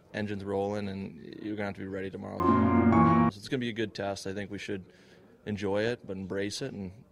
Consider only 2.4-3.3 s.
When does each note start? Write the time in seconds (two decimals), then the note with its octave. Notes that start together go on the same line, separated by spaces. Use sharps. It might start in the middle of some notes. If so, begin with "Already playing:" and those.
Already playing: F#2 F3 C6
2.48 A#2
2.63 A#3
2.77 A#2
2.92 E3 C#6
3.07 A#3